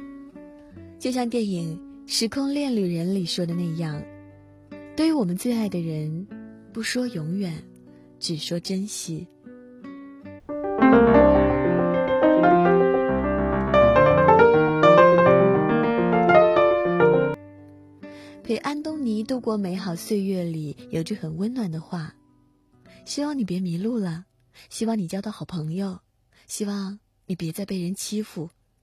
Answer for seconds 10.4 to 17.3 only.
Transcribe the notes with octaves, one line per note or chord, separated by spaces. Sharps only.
D4
G4
A3 C4
C2 A#3
C2
D4
C4
C3
C3
F3
C4
C5
C5
C4 D#4
F3
F4
F3
C4 G4
C4
C4
C2
D4
C2
C2
C2
D5
A#2
D3 C5
F2 D5
C5
D4 A4
A#3 A#4
D#3
D#3
F3 D5
F3 C5
F3
C5
C3 D5
G3
D#3
A#3
A#3
F3
A4 F5
F4 F5
D#5
A4
F4 D5
F4
F3
D3 A#4
C4